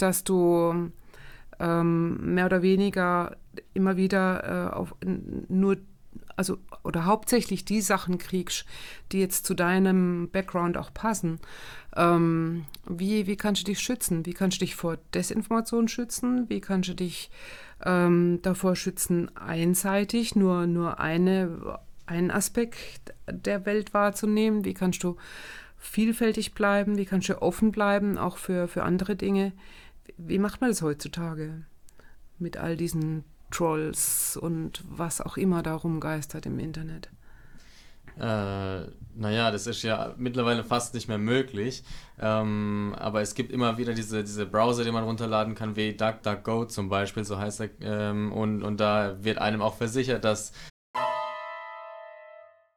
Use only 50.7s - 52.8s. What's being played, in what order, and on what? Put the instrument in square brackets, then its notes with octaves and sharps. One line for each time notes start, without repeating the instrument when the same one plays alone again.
[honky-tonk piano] D#5 E5 A5 B5 C6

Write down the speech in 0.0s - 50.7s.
dass du ähm, mehr oder weniger immer wieder äh, auf nur also oder hauptsächlich die Sachen kriegst, die jetzt zu deinem Background auch passen. Ähm, wie, wie kannst du dich schützen? Wie kannst du dich vor Desinformation schützen? Wie kannst du dich ähm, davor schützen, einseitig nur, nur eine, einen Aspekt der Welt wahrzunehmen? Wie kannst du vielfältig bleiben? Wie kannst du offen bleiben, auch für, für andere Dinge? Wie macht man das heutzutage mit all diesen Trolls und was auch immer da rumgeistert im Internet? Äh, naja, das ist ja mittlerweile fast nicht mehr möglich. Ähm, aber es gibt immer wieder diese, diese Browser, die man runterladen kann, wie DuckDuckGo zum Beispiel, so heißt er. Ähm, und, und da wird einem auch versichert, dass